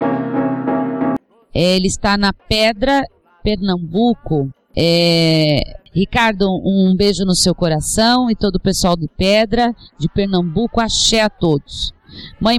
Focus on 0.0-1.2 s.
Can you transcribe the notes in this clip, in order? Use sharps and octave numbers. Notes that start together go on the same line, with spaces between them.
C3 E3 A#3 C#4
C3 E3 A#3 C#4
C3 E3 A#3 C#4
C3 E3 A#3 C#4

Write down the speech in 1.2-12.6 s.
Ele está na Pedra, Pernambuco. É, Ricardo, um beijo no seu coração e todo o pessoal de Pedra, de Pernambuco, axé a todos. Mãe